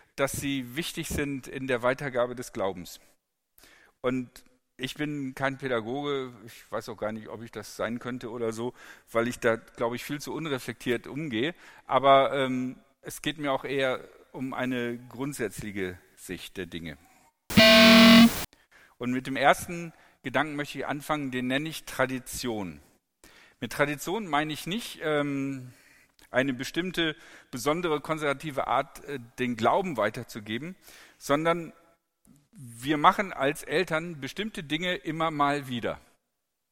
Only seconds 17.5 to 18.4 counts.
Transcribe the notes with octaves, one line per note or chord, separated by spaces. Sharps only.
A#3 E5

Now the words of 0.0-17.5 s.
dass sie wichtig sind in der Weitergabe des Glaubens. Und ich bin kein Pädagoge, ich weiß auch gar nicht, ob ich das sein könnte oder so, weil ich da, glaube ich, viel zu unreflektiert umgehe. Aber ähm, es geht mir auch eher um eine grundsätzliche Sicht der Dinge.